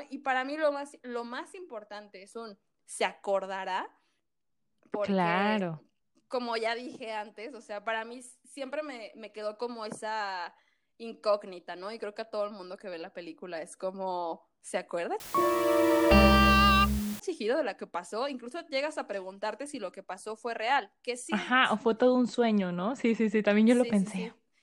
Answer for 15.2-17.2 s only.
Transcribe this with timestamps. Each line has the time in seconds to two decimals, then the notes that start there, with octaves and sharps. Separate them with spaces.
15.34 E4 F4 A#4 D5 C#6
16.11 C2 G#3 G4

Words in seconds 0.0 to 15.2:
Y para mí lo más, lo más importante es un, ¿se acordará? Porque, claro. Como ya dije antes, o sea, para mí siempre me, me quedó como esa incógnita, ¿no? Y creo que a todo el mundo que ve la película es como, ¿se acuerda